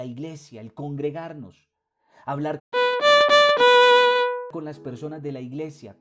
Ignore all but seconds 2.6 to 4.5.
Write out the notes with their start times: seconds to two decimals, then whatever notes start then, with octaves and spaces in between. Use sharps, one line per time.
2.74 B4
3.02 D5
3.30 D5
3.59 B4